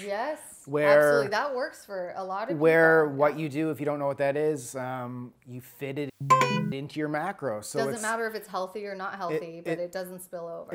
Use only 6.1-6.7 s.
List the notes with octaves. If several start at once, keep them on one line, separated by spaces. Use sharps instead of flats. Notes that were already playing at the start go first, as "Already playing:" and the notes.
C#3
C5
B4
E3 G#3